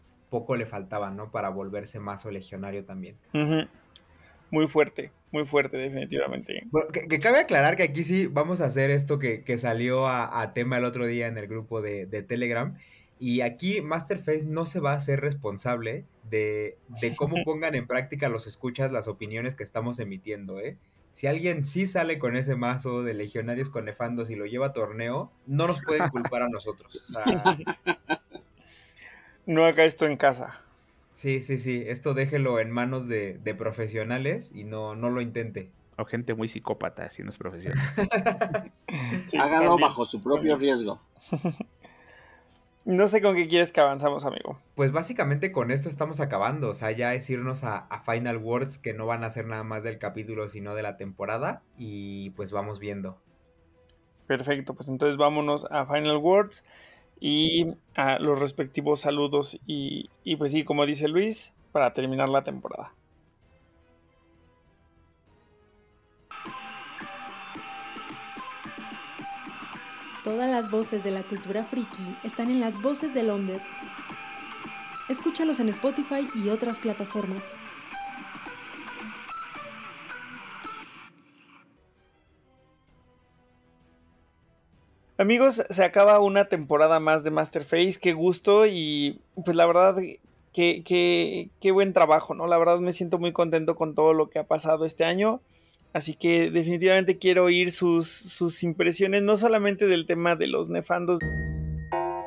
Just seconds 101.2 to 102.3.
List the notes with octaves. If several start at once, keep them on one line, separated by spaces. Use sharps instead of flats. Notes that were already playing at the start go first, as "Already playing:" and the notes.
G#1 D2 D#3 A#6
F4 C5 E5 F#5 G#5 A#5